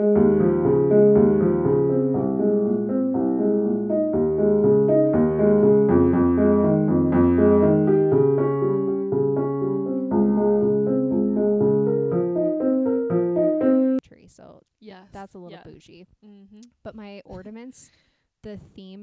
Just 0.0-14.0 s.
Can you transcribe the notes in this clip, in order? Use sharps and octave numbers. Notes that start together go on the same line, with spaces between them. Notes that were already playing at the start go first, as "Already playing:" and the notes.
Already playing: G#3
D#2
F3
C#3
G#3
D#2
F3
C#3
C4
C2
G#3
A#2
C4
C2
G#3
A#2
D#4
D#2
G#3
C#3
D#4
D#2
G#3
C#3
F2
F2
G#3
D#3
F2
F2
G#3
D#3
G4
C#3
C#4
G3
G4
C#3
C#4
G3
C4
C#2
G#3
C#3
C4
C#2
G#3
C#3
A#4
F3
D#4
C4
A#4
F3
D#4
C4